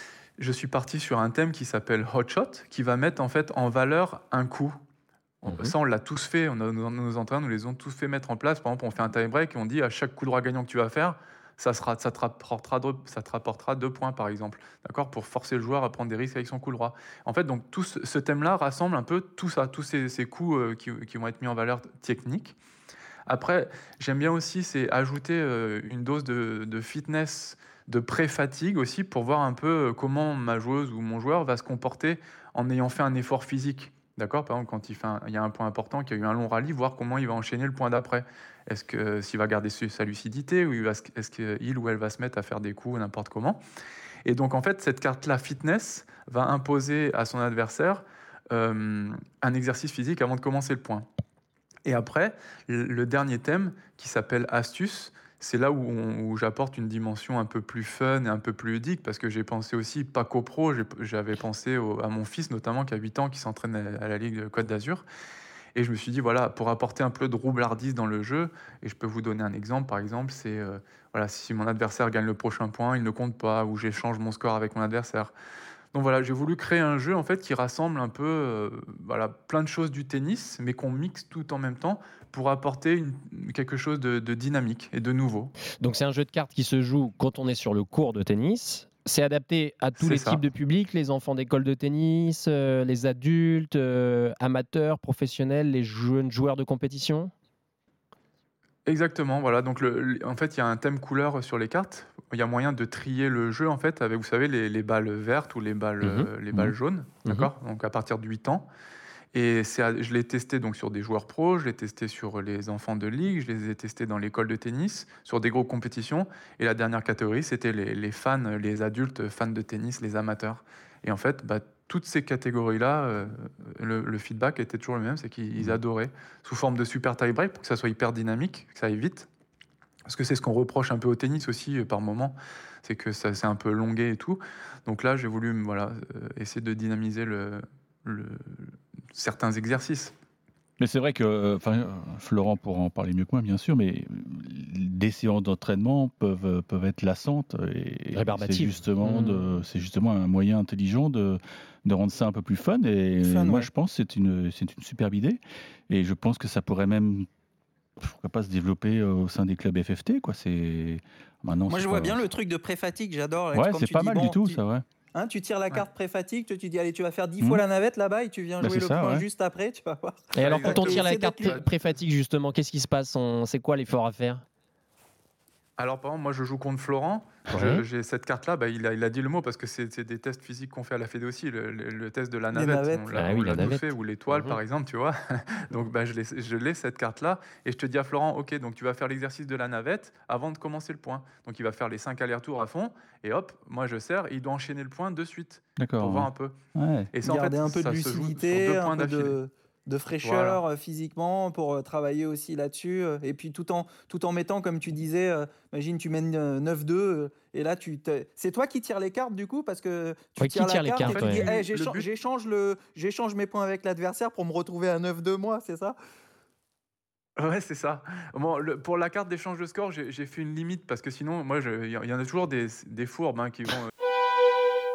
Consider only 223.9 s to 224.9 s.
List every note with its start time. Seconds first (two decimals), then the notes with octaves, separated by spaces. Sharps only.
224.01 B4 G5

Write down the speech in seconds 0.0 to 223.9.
je suis parti sur un thème qui s'appelle Hot Shot, qui va mettre en fait en valeur un coup. Mhm. Ça, on l'a tous fait. On a, nos, nos entraîneurs nous les ont tous fait mettre en place. Par exemple, on fait un tie break et on dit à chaque coup droit gagnant que tu vas faire, ça, sera, ça, te rapportera deux, ça te rapportera deux points, par exemple. D'accord? Pour forcer le joueur à prendre des risques avec son coup droit. En fait, donc, tout ce, ce thème-là rassemble un peu tout ça, tous ces, ces coups euh, qui, qui vont être mis en valeur technique. Après, j'aime bien aussi, c'est ajouter euh, une dose de, de fitness, de pré-fatigue aussi, pour voir un peu euh, comment ma joueuse ou mon joueur va se comporter en ayant fait un effort physique. D'accord Par exemple, quand il, y a un point important, qu'il y a eu un long rallye, voir comment il va enchaîner le point d'après. Est-ce que s'il va garder sa lucidité ou est-ce qu'il ou elle va se mettre à faire des coups n'importe comment Et donc, en fait, cette carte-là, fitness, va imposer à son adversaire euh, un exercice physique avant de commencer le point. Et après, le dernier thème qui s'appelle astuce, c'est là où, j'apporte une dimension un peu plus fun et un peu plus ludique parce que j'ai pensé aussi pas qu'au pro, j'avais pensé à mon fils notamment qui a 8 ans qui s'entraîne à, à la Ligue de Côte d'Azur. Et je me suis dit, voilà, pour apporter un peu de roublardise dans le jeu, et je peux vous donner un exemple, par exemple, c'est, euh, voilà, si mon adversaire gagne le prochain point, il ne compte pas, ou j'échange mon score avec mon adversaire. Donc voilà, j'ai voulu créer un jeu en fait qui rassemble un peu euh, voilà, plein de choses du tennis, mais qu'on mixe tout en même temps pour apporter une- quelque chose de, de dynamique et de nouveau. Donc c'est un jeu de cartes qui se joue quand on est sur le cours de tennis. C'est adapté à tous les ça. types de publics, les enfants d'école de tennis, euh, les adultes, euh, amateurs, professionnels, les jeunes joueurs de compétition. Exactement, voilà. Donc, le, le- en fait, il y a un thème couleur sur les cartes. Il y a moyen de trier le jeu, en fait, avec, vous savez, les, les balles vertes ou les balles, Mhm. euh, les balles Mhm. jaunes. D'accord? Donc, à partir de 8 ans. Et je l'ai testé donc sur des joueurs pros, je l'ai testé sur les enfants de ligue, je les ai testés dans l'école de tennis, sur des grosses compétitions. Et la dernière catégorie, c'était les, les fans, les adultes fans de tennis, les amateurs. Et en fait, bah, toutes ces catégories-là, euh, le, le feedback était toujours le même, c'est qu'ils adoraient, sous forme de super tie-break, pour que ça soit hyper dynamique, que ça aille vite. Parce que c'est ce qu'on reproche un peu au tennis aussi euh, par moment, c'est que ça c'est un peu longué et tout. Donc là, j'ai voulu voilà, euh, essayer de dynamiser le, le- certains exercices. Mais c'est vrai que, euh, enfin, euh, Florent pourra en parler mieux que moi, bien sûr, mais des séances d'entraînement peuvent, euh, peuvent être lassantes. Et c'est Rébarbatives. justement, Mmh. de- c'est justement un moyen intelligent de, de rendre ça un peu plus fun. Et Fun, moi, ouais. je pense que c'est une, c'est une superbe idée. Et je pense que ça pourrait même pourquoi pas se développer au sein des clubs FFT, quoi. C'est maintenant. Moi, je vois pas- bien le truc de pré-fatigue, j'adore. Ouais, c'est pas dis, mal bon, du tout, tu- ça, ouais. Hein, tu tires la carte pré-fatigue, tu, tu dis allez, tu vas faire 10 Mhm. fois la navette là-bas et tu viens Bah, jouer le ça, point ouais. juste après, tu vas voir. Et alors, quand on tire la carte pré-fatigue, justement, qu'est-ce qui se passe? On- C'est quoi l'effort à faire? Alors, par exemple, moi, je joue contre Florent. Ouais. J'ai cette carte-là. Bah, il, a, il a dit le mot parce que c'est des tests physiques qu'on fait à la Fédé aussi. Le, le- le test de la navette, navettes. on l'a Ah oui, on la navette. fait, ou l'étoile, Mhm. par exemple, tu vois. donc, bah, je l'ai cette carte-là. Et je te dis à Florent, OK, donc tu vas faire l'exercice de la navette avant de commencer le point. Donc, il va faire les 5 allers-retours à fond. Et hop, moi, je sers. Et il doit enchaîner le point de suite pour D'accord. voir ouais. un peu. Ouais. Et ça, en fait, un peu de ça se joue sur lucidité, deux un points d'affilée. de, de fraîcheur euh, physiquement pour euh, travailler aussi là-dessus. euh, Et puis tout en, tout en mettant, comme tu disais, euh, imagine tu mènes euh, 9-2 euh, et là tu c'est toi qui tires les cartes du coup parce que tu Ouais, qui tires tire la les carte et dis. Hey, j'échange- but- le j'échange mes points avec l'adversaire pour me retrouver à 9-2 moi, c'est ça? Ouais, c'est ça. Bon, le- pour la carte d'échange de score, j'ai fait une limite parce que sinon, moi, il y, y en a toujours des, des fourbes hein, qui vont.